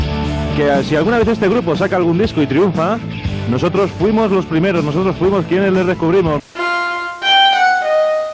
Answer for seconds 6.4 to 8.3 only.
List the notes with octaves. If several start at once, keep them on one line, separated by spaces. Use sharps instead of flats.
F4
G5
F#5
D#5